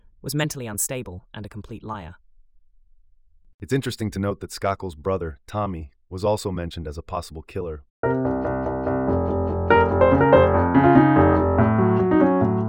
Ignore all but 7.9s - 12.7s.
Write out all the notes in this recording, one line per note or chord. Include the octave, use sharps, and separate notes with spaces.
C3 A#4
C2
C2
C2
C2
F1
F1
F1
F1 A#4
F1
C5
C#3
A#4
F1 C5
F2
C#3
F4
C#3 D#4
F1
F1
A2
F#3
F#3
D#4
F#3 C#4
A2